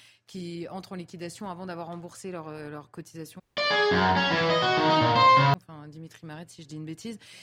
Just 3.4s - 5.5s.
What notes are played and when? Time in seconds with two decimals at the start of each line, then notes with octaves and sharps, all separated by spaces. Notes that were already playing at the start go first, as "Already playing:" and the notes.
3.58 D5
3.71 G#4
3.91 F#2
4.16 C#4
4.31 E3
4.50 D#5
4.62 F#4
4.77 D#3
4.90 D#4
5.01 A#2
5.16 C5
5.37 C#3